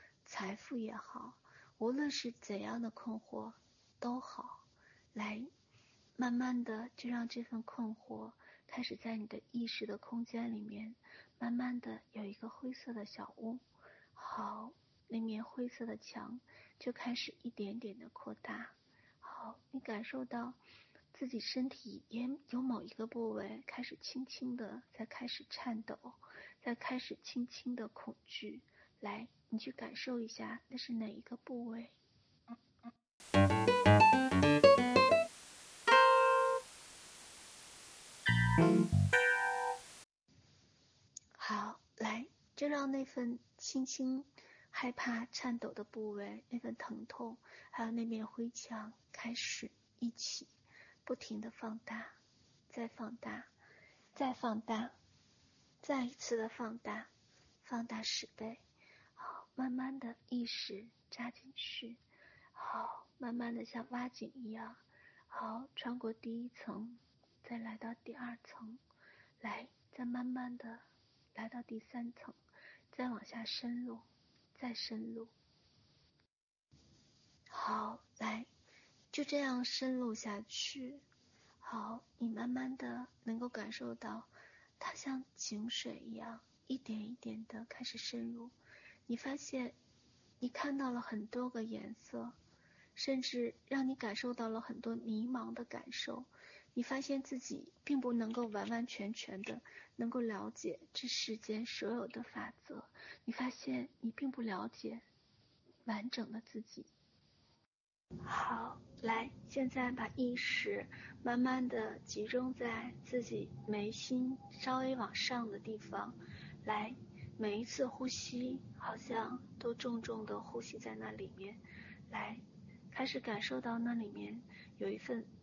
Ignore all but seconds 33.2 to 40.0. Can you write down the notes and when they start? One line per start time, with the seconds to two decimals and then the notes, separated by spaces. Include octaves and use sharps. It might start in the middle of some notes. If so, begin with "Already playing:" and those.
33.34 G2
33.50 A2
33.67 B4
33.86 G#2
34.00 A5
34.13 C4
34.31 F#2
34.43 D3
34.64 C#5
34.78 B3
34.96 C5
35.11 E5
35.88 A#4 C5
38.26 A#1 A#5 B5 G6 A6
38.58 E3 F#3 A3 F4
38.92 G1
39.13 B4 F#5 G5 A5 A#5